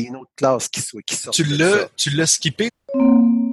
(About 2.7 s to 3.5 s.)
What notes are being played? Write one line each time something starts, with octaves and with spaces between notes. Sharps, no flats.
C#5
C4
A#3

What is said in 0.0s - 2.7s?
une autre classe qui soit qui sorte. Tu l'as tu l'as skippé